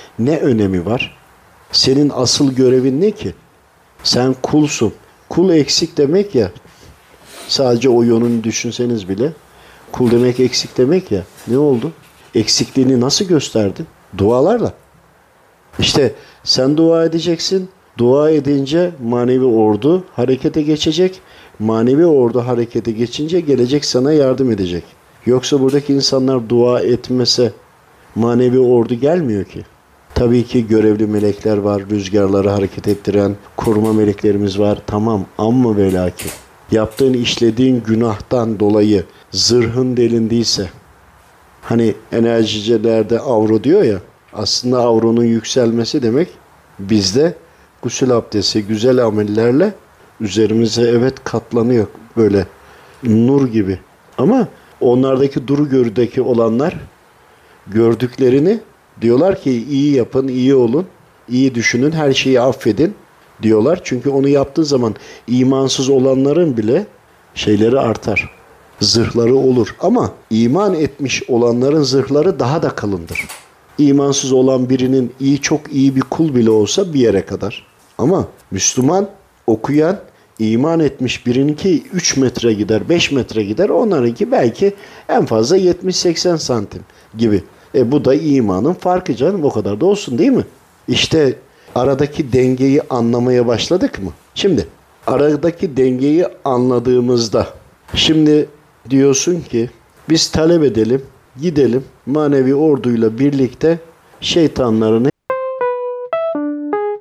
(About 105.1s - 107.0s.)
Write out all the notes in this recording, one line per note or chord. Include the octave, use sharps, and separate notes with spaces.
C5
B4
E5
D4
G#4